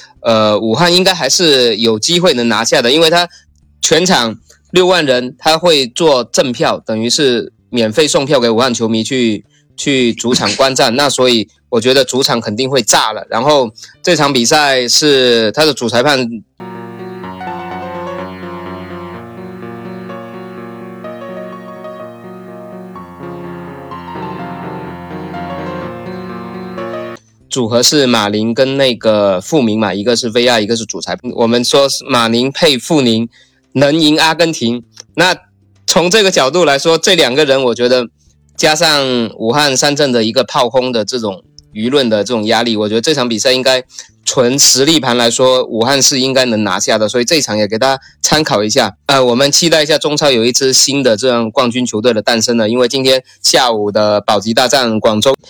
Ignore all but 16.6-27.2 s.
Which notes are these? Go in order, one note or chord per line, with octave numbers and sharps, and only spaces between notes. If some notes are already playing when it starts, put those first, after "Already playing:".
Already playing: A#2 F#3 A#5
A#2
F#3
F#2 A#5
F#5
F3 A5
F#5
F#2 F#5
C5
F3
C#5
F#2
F3
F#2
F3
A#2
F#3
A#2
F#3
A#2 C#5
F#3
A#2
F#3
A#2 D#5
C#5
F#3
D#5
A#2 C#6
C#6
F#3
D#5
A#2 D#5
F#3
A#2
F#3
F2 C#6
C#3 F3
F2
C#3 F3
F2 C6
A#5
C3 D#3 F#3
A5
F2 F5
C3 D#3 F#3
F2
D#3 F#3
F2 F5
C#5
D#3 F#3
C5
A#2
F#3
A#2
F#3
A#2 C#5
D#5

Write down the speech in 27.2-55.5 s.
组合是马宁跟那个傅明嘛，一个是 VR，一个是主裁判。我们说马宁配傅宁能赢阿根廷。那从这个角度来说，这两个人我觉得加上武汉三镇的一个炮轰的这种舆论的这种压力，我觉得这场比赛应该。纯实力盘来说，武汉是应该能拿下的，所以这一场也给大家参考一下。呃，我们期待一下中超有一支新的这样冠军球队的诞生了，因为今天下午的保级大战，广州